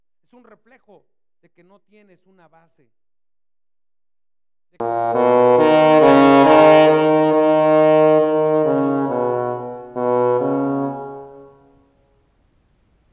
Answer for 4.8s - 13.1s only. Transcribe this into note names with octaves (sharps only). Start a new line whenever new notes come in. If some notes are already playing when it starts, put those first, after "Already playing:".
Already playing: A#2
B2
D#3
C#3
D#3
D#3
D#3
D#3
C#3
B2
B2
C#3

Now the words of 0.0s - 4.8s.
es un reflejo de que no tienes una base, de